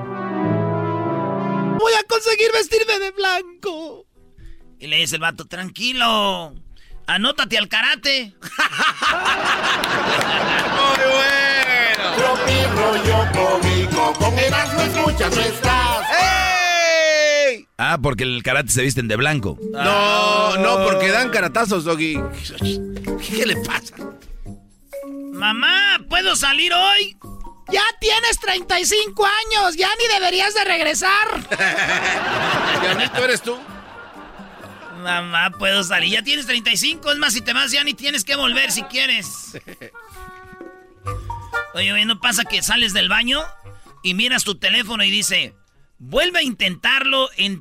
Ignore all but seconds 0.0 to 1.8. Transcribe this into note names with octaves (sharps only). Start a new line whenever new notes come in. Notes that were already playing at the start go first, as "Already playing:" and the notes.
Already playing: B2 G3 G4
F#4
E4
D#4
A2 E3 G#3 E4
E4
F4
E4
C#3 E3 G3
F4
E4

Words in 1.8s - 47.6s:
voy a conseguir vestirme de blanco. Y le dice el vato, tranquilo. Anótate al karate. Muy bueno. Tropi rollo cómico. Con Eras no escuchas, no estás. Ah, porque el karate se visten de blanco. No, no, porque dan caratazos, Doggy. ¿Qué le pasa? Mamá, ¿puedo salir hoy? Ya tienes 35 años. Ya ni deberías de regresar. Diablito, ¿eres tú? Mamá, ¿puedo salir? Ya tienes 35. Es más, si te vas ya ni tienes que volver si quieres. Oye, oye, ¿no pasa que sales del baño y miras tu teléfono y dice, vuelve a intentarlo en